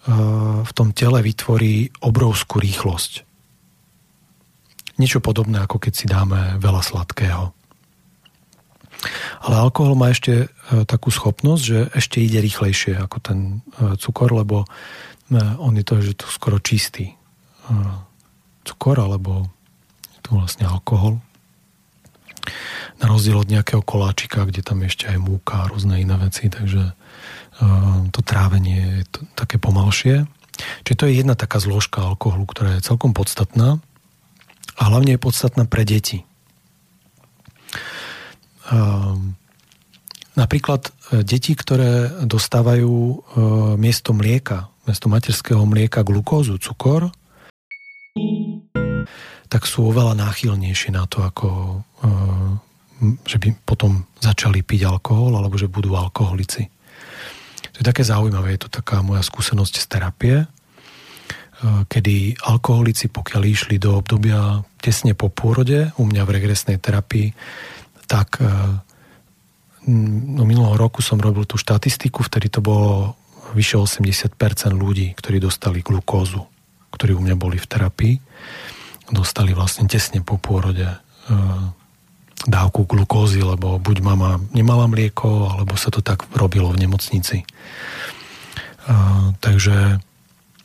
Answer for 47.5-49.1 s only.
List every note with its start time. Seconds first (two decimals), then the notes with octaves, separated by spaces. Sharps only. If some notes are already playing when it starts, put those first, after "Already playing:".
47.71 C#7
48.16 E3 G#3 A3
48.75 B1 B2 D#3 G#3 B4 F6